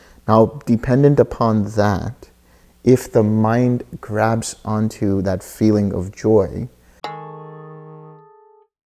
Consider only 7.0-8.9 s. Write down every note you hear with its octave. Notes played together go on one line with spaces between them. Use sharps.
D#3 G#3 G#4 A4 C#6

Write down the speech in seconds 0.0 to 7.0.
Now, dependent upon that, if the mind grabs onto that feeling of joy,